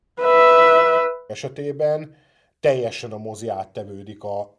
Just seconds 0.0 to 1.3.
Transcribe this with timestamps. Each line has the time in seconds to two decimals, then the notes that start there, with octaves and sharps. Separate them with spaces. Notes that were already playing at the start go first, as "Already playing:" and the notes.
0.21 B4 E5